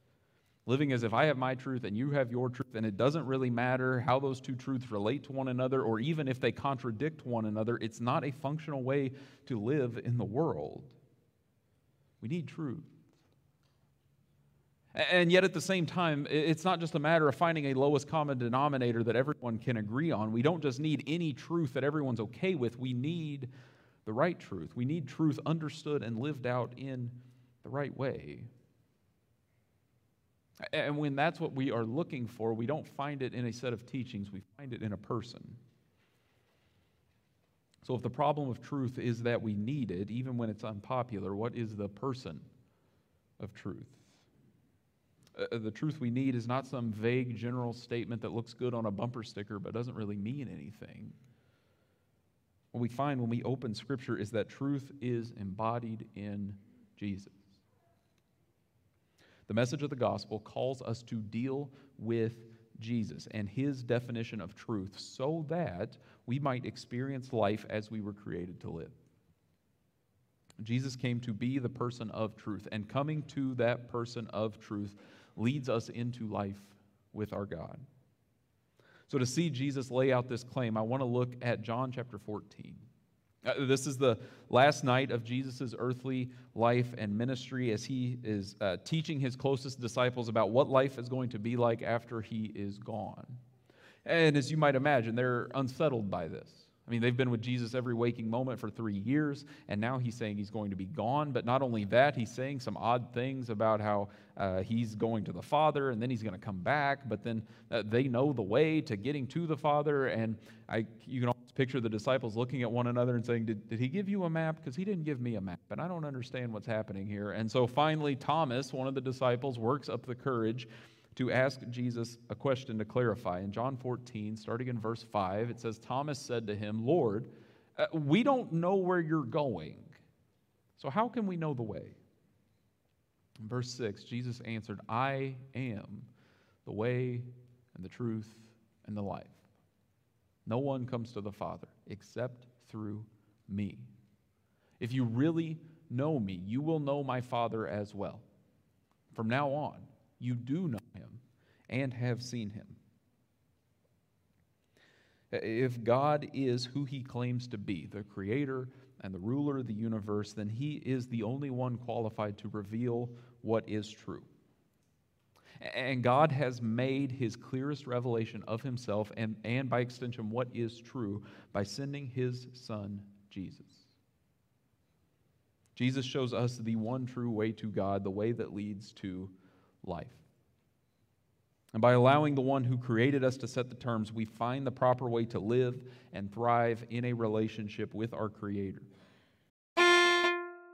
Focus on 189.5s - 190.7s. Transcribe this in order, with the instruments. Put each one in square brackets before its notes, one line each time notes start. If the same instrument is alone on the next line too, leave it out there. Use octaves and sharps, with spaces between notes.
[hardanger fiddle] F4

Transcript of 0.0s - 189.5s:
Living as if I have my truth and you have your truth, and it doesn't really matter how those two truths relate to one another or even if they contradict one another, it's not a functional way to live in the world. We need truth. And yet, at the same time, it's not just a matter of finding a lowest common denominator that everyone can agree on. We don't just need any truth that everyone's okay with. We need the right truth. We need truth understood and lived out in the right way. And when that's what we are looking for, we don't find it in a set of teachings, we find it in a person. So, if the problem of truth is that we need it, even when it's unpopular, what is the person of truth? Uh, the truth we need is not some vague general statement that looks good on a bumper sticker but doesn't really mean anything. What we find when we open Scripture is that truth is embodied in Jesus. The message of the gospel calls us to deal with Jesus and his definition of truth so that we might experience life as we were created to live. Jesus came to be the person of truth, and coming to that person of truth leads us into life with our God. So, to see Jesus lay out this claim, I want to look at John chapter 14. Uh, this is the last night of Jesus' earthly life and ministry as he is uh, teaching his closest disciples about what life is going to be like after he is gone. And as you might imagine, they're unsettled by this. I mean, they've been with Jesus every waking moment for three years, and now he's saying he's going to be gone. But not only that, he's saying some odd things about how uh, he's going to the Father, and then he's going to come back. But then uh, they know the way to getting to the Father, and I, you can picture the disciples looking at one another and saying, Did, did he give you a map? Because he didn't give me a map, and I don't understand what's happening here. And so finally, Thomas, one of the disciples, works up the courage to ask Jesus a question to clarify. In John 14, starting in verse 5, it says, Thomas said to him, Lord, uh, we don't know where you're going, so how can we know the way? In verse 6, Jesus answered, I am the way and the truth and the life. No one comes to the Father except through me. If you really know me, you will know my Father as well. From now on, you do know him and have seen him. If God is who he claims to be, the creator and the ruler of the universe, then he is the only one qualified to reveal what is true. And God has made his clearest revelation of himself and, and by extension, what is true by sending his son, Jesus. Jesus shows us the one true way to God, the way that leads to life. And by allowing the one who created us to set the terms, we find the proper way to live and thrive in a relationship with our Creator.